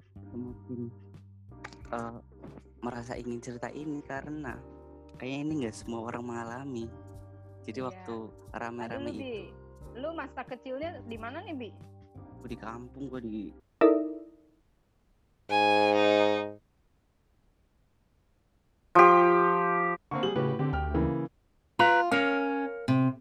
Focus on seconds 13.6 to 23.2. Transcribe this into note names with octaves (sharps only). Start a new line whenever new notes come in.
D#4 E4 A4 A#4 D5 E5
G#2 G#5
D#4
F3 G4
D3 A#3 C4 C#6
G3 G#4 F#7
A2 C#3 F#4 G4 B4
D3 C4 G4
D2 G5 F6
C#3 E3 A#3
F4 B4 A#5
C#4 A#4 C#5 F5
C3